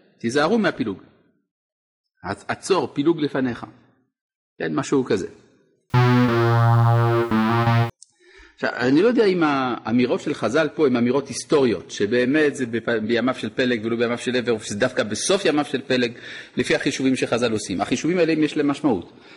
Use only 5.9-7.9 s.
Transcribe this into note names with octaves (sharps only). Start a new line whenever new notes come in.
B2
A#2
A2
A#2
A#2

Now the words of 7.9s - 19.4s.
עכשיו, אני לא יודע אם האמירות של חז"ל פה הן אמירות היסטוריות, שבאמת זה בימיו של פלג ולא בימיו של עבר, שזה דווקא בסוף ימיו של פלג, לפי החישובים שחז"ל עושים. החישובים האלה יש להם משמעות.